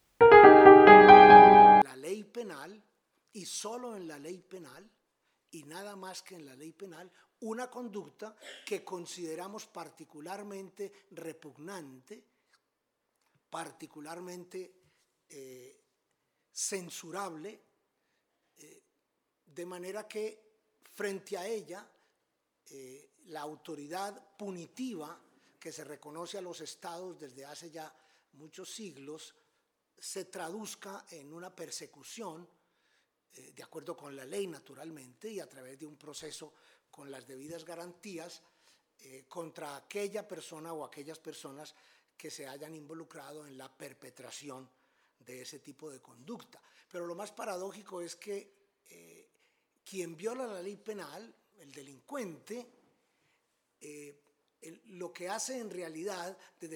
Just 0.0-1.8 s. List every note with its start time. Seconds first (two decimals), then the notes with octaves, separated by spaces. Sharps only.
0.21 A#4
0.32 G#4
0.43 D#4 G4
0.65 G4
0.87 G3 G#4
1.08 G5
1.30 G3 G#5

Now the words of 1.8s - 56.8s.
la ley penal y solo en la ley penal y nada más que en la ley penal una conducta que consideramos particularmente repugnante particularmente eh, censurable, eh, de manera que frente a ella eh, la autoridad punitiva que se reconoce a los estados desde hace ya muchos siglos se traduzca en una persecución, de acuerdo con la ley naturalmente, y a través de un proceso con las debidas garantías, contra aquella persona o aquellas personas que se hayan involucrado en la perpetración de ese tipo de conducta. Pero lo más paradójico es que eh, quien viola la ley penal, el delincuente, eh, lo que hace en realidad desde